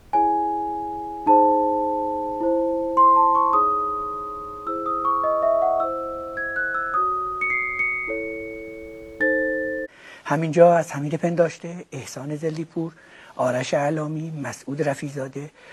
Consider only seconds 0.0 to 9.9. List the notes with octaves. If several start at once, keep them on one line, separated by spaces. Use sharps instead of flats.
E4 G#4 C#5 G#5
D#4 G#4 C5 A5
E4 C5
C6
A5
C#6
D#4 G#4 C#5 D#6
E4 G#4 C5 E6
D#6
C#6
D#5
E5
F#5
E4 C5 E6
G#6
F#6
E6
F#4 C#5 D#6
C#7
C7
C#7
E4 A4 C#5
D#4 A4 C5 A6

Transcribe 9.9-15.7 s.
همینجا از حمید پنداشته احسان زلیپور آرش علامی مسعود رفیزاده